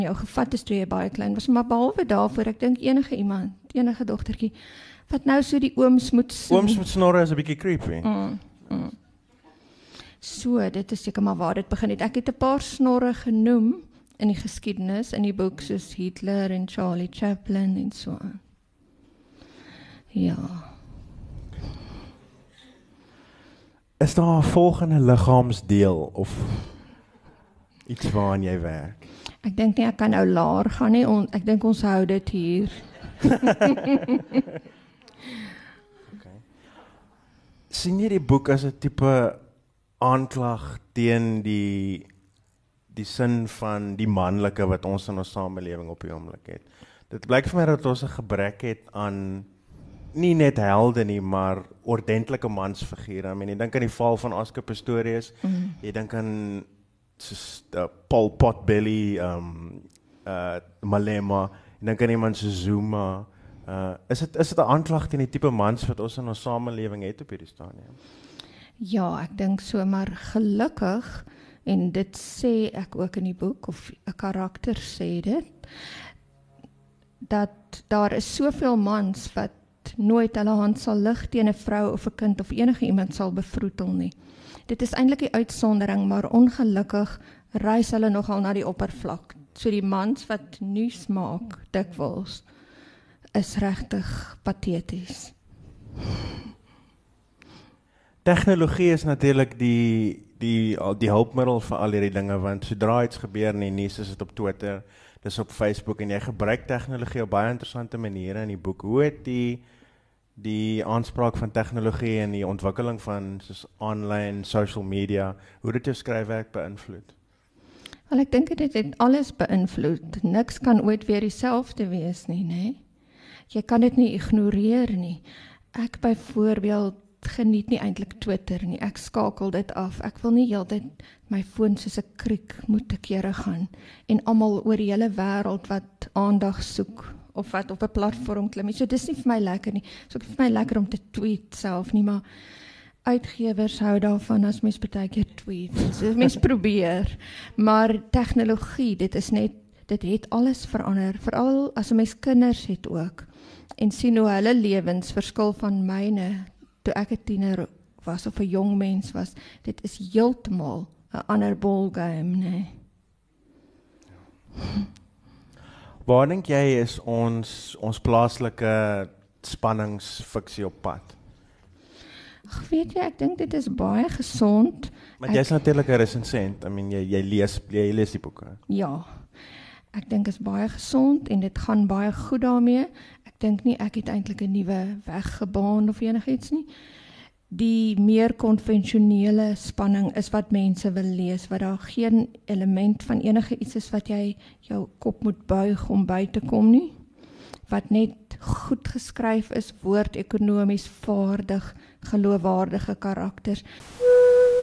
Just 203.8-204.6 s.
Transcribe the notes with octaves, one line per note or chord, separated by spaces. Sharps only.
B4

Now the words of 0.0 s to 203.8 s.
jou gevat is toe jy baie klein was, maar behalwe daarvoor, ek dink enige iemand, enige dogtertjie wat nou so die ooms moet sien. Ooms moet snorre is 'n bietjie creepy. Mm, mm. So, dit is seker maar waar dit begin het. Ek het 'n paar snorre genoem in die geskiedenis in die boek soos Hitler en Charlie Chaplin en so aan. Ja. Is daar 'n volgende liggaamsdeel of iets waaraan jy werk? Ek dink nie ek kan nou laer gaan nie. On, ek dink ons hou dit hier. okay. Sien jy die boek as 'n tipe aanklag teen die die sin van die manlike wat ons in ons samelewing op die oomblik het. Dit blyk vir my dat ons 'n gebrek het aan nie net helde nie, maar ordentlike mansfigure. I mean, jy dink aan die val van Oscar Pistorius. Mm. Jy dink aan soos uh, Paul Potbelly, um uh Malema, jy dink aan iemand so Zuma. Uh is dit is dit 'n aanklag teen die tipe mans wat ons in ons samelewing het op hierdie stadium? Ja, ek dink so, maar gelukkig en dit sê ek ook in die boek of 'n karakter sê dit dat daar is soveel mans wat nooit hulle hand sal lig teen 'n vrou of 'n kind of enige iemand sal bevroetel nie. Dit is eintlik 'n uitsondering, maar ongelukkig reis hulle nogal na die oppervlak. So die mans wat nuus maak dikwels is regtig pateties. Tegnologie is natuurlik die die die hulpmiddel vir al hierdie dinge want sodra iets gebeur in die nuus is dit op Twitter, dis op Facebook en jy gebruik tegnologie op baie interessante maniere in die boek. Hoe het die die aanspraak van tegnologie en die ontwikkeling van soos online social media, hoe dit jou skryfwerk beïnvloed? Wel ek dink dit het alles beïnvloed. Niks kan ooit weer dieselfde wees nie, nê? Jy kan dit nie ignoreer nie. Ek byvoorbeeld geniet nie eintlik Twitter nie. Ek skakel dit af. Ek wil nie heeltyd my foon soos 'n kriek moet te kere gaan en almal oor die hele wêreld wat aandag soek of wat op 'n platform klim. So dis nie vir my lekker nie. So ek vir my lekker om te tweet self nie, maar uitgewers hou daarvan as mens baie keer tweet. So mens probeer. Maar tegnologie, dit is net dit het alles verander, veral as 'n mens kinders het ook en sien hoe hulle lewens verskil van myne toe ek 'n tiener was of 'n jong mens was. Dit is heeltemal 'n ander ball game, né? Nee. Waar dink jy is ons ons plaaslike spanningsfiksie op pad? Ag weet jy, ek dink dit is baie gesond. Want jy's natuurlik 'n resensent. I mean jy jy lees jy lees die boeke. Ja. Ek dink is baie gesond en dit gaan baie goed daarmee. Dink nie ek het eintlik 'n nuwe weg gebaan of enigiets nie. Die meer konvensionele spanning is wat mense wil lees wat daar geen element van enige iets is wat jy jou kop moet buig om by te kom nie. Wat net goed geskryf is woord ekonomies vaardig geloofwaardige karakters.